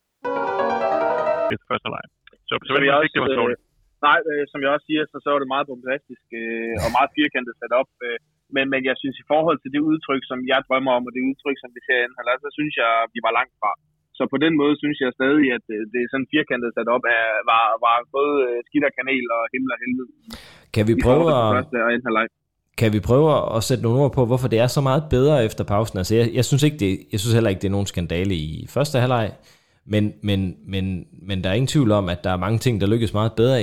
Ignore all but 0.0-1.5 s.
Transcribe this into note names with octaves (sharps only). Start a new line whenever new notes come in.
C#4 B4
A#4
G4
B4
A#3 C#5
G5
G4
E5
D#4 D#5
A#4
D#4 B4
D#5
D#4 E5